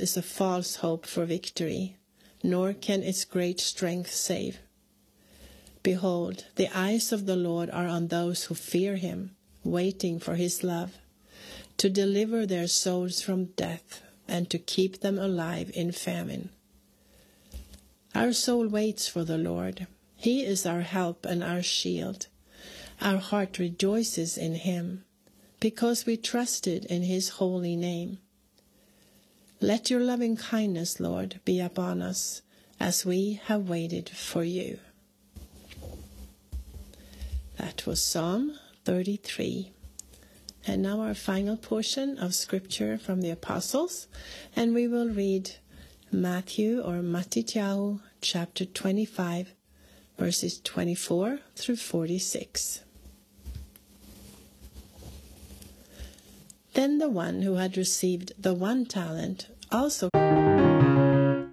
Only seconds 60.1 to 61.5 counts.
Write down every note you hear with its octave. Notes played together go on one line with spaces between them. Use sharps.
D#3 D#4 G4
D#3
D#4 G4
G2
C#4 F4
D#3
C#3
C#3
C#3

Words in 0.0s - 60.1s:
is a false hope for victory, nor can its great strength save. Behold, the eyes of the Lord are on those who fear him waiting for his love, to deliver their souls from death and to keep them alive in famine. Our soul waits for the Lord. He is our help and our shield. Our heart rejoices in him because we trusted in his holy name. Let your loving kindness, Lord, be upon us as we have waited for you. That was Psalm 33. And now our final portion of scripture from the apostles, and we will read Matthew or Matityahu chapter 25, verses 24 through 46. Then the one who had received the one talent also